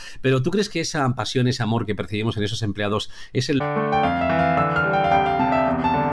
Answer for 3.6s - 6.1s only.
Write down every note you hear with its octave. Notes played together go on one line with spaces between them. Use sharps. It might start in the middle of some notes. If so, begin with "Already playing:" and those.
Already playing: D3 G5
A3
G5
F2 F5
E5
E3
F5
D3 E6
F6
G3
G5
F5
C2 G5
F5
C3 A5
E5
E2
A5
D3